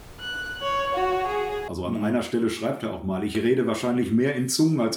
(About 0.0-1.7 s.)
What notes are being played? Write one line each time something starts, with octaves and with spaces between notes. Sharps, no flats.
F#6
C#5
F#4
G#4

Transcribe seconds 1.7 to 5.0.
Also an einer Stelle schreibt er auch mal, ich rede wahrscheinlich mehr in Zungen als